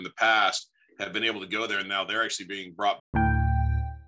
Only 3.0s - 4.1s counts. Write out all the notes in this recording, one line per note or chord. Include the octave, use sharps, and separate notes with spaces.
D2 A2 G5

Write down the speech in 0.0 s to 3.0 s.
in the past have been able to go there, and now they're actually being brought